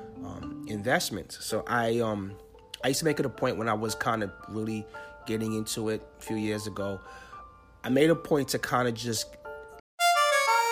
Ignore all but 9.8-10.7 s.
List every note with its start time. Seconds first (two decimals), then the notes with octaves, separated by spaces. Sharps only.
10.00 F5
10.16 D5
10.32 C#5
10.47 A#4